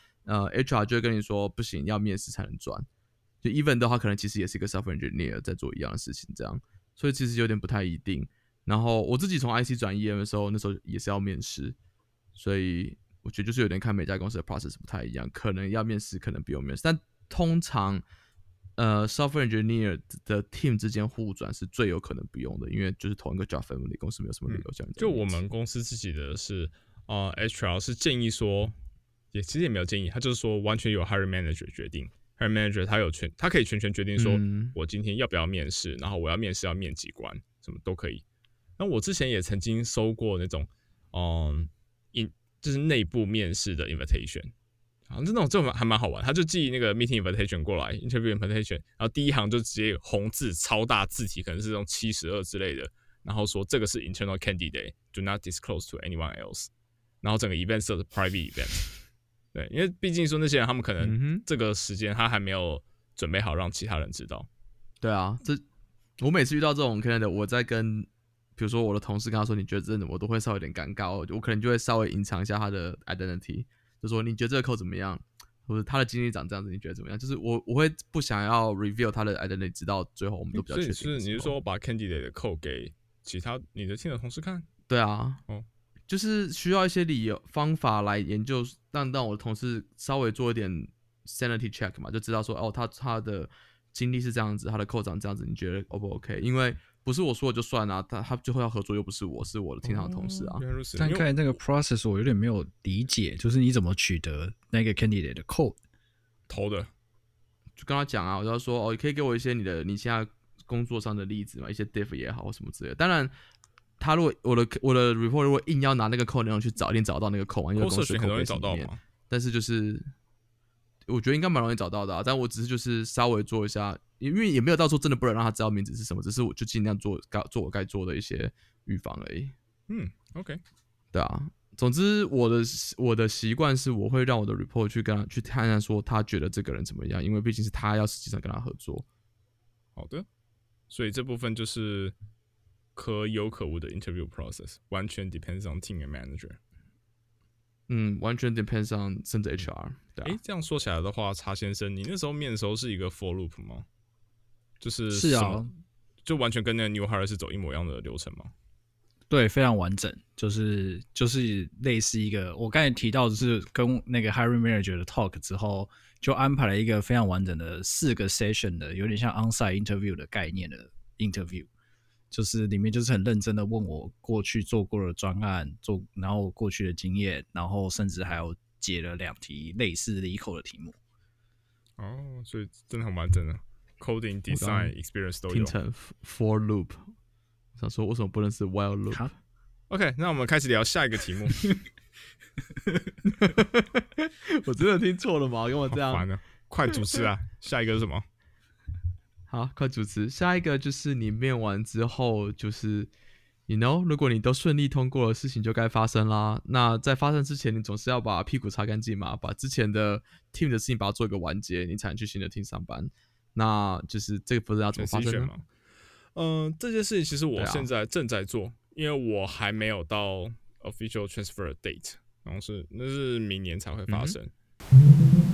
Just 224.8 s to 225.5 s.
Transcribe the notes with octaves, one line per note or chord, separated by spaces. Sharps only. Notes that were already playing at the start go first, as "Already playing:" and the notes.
C3
D3
E3
E3
F3